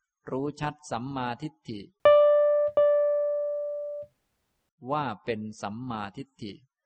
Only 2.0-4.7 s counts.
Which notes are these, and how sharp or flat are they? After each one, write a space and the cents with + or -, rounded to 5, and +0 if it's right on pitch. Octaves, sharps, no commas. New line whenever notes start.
D5 +5
D5 -5